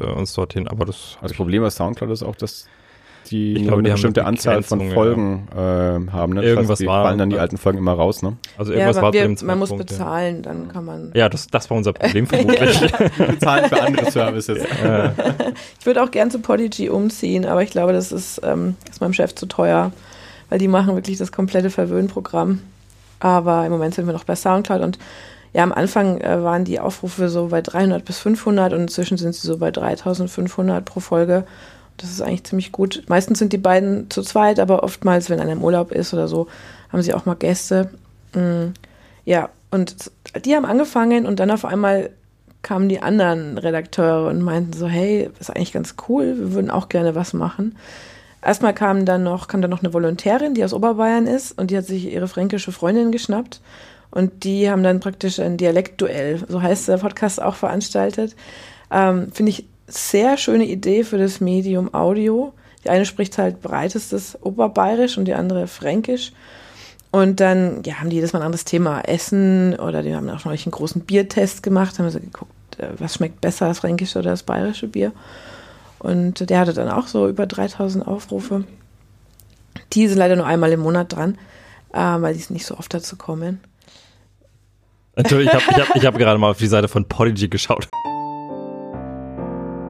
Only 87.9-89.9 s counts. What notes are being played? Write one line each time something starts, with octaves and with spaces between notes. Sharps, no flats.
A#5
D3 A5
G3 C4
C2
C3 F3 A#3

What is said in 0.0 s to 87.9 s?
äh, uns dorthin, aber das. Das Problem bei SoundCloud ist auch, dass die, ich glaube, eine bestimmte Anzahl von Folgen ja. äh, haben. Ne? Irgendwas das heißt, die war, fallen dann die alten Folgen immer raus. Ne? Also irgendwas ja, war wir, Man muss Punkt, bezahlen, dann kann man. Ja, das, das war unser Problem vermutlich. bezahlen für andere Services. ich würde auch gern zu Podigy umziehen, aber ich glaube, das ist, ähm, ist meinem Chef zu teuer, weil die machen wirklich das komplette Verwöhnprogramm. Aber im Moment sind wir noch bei Soundcloud und ja, am Anfang äh, waren die Aufrufe so bei 300 bis 500 und inzwischen sind sie so bei 3500 pro Folge. Das ist eigentlich ziemlich gut. Meistens sind die beiden zu zweit, aber oftmals, wenn einer im Urlaub ist oder so, haben sie auch mal Gäste. Mm, ja, und die haben angefangen und dann auf einmal kamen die anderen Redakteure und meinten so, hey, das ist eigentlich ganz cool, wir würden auch gerne was machen. Erstmal kam dann noch, kam dann noch eine Volontärin, die aus Oberbayern ist und die hat sich ihre fränkische Freundin geschnappt und die haben dann praktisch ein Dialektduell, so heißt der Podcast auch veranstaltet. Ähm, Finde ich sehr schöne Idee für das Medium Audio. Die eine spricht halt breitestes Oberbayerisch und die andere Fränkisch. Und dann ja, haben die jedes Mal ein anderes Thema. Essen oder die haben auch neulich einen großen Biertest gemacht, haben so geguckt, äh, was schmeckt besser, das fränkische oder das bayerische Bier. Und der hatte dann auch so über 3000 Aufrufe. Die sind leider nur einmal im Monat dran, äh, weil die nicht so oft dazu kommen. Natürlich, ich habe ich hab, ich hab gerade mal auf die Seite von Podigy geschaut